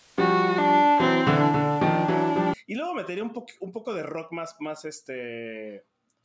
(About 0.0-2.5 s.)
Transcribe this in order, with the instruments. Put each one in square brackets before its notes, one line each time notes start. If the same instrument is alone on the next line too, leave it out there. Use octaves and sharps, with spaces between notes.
[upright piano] F3 G3 [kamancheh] F#4
[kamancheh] D4
[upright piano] E3 F#3 [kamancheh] C4
[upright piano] D3 E3
[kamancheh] D4
[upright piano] D3
D#3 F3
E3 F#3
F3 G3